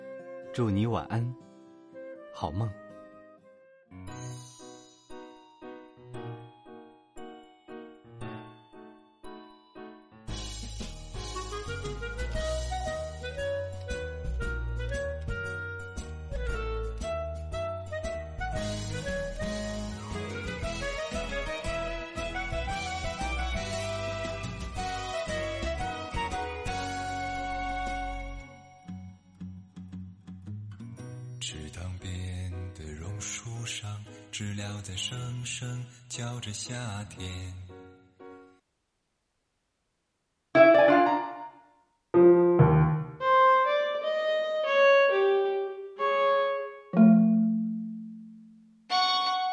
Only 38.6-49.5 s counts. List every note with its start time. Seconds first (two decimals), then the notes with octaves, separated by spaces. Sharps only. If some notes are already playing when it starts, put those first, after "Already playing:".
40.55 E4 E5
40.74 D5 G#5
40.88 D4 F4 F5
41.06 A#5
42.14 F3
42.59 D#2
43.21 C5
43.67 D5
44.03 D#5
44.66 C#5
45.11 G4
45.98 G#4 C#5
46.93 F3 A3
48.90 F#5 C#6